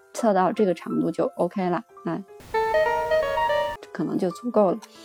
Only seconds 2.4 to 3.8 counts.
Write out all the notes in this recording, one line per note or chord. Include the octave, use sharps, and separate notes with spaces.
A4
D#5
A#4
D#5
C#5
A#5
D5